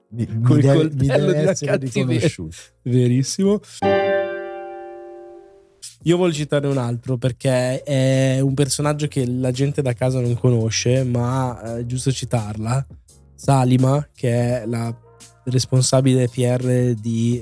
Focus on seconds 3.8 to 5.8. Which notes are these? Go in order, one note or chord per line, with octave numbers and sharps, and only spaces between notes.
F4 G4 D5 G5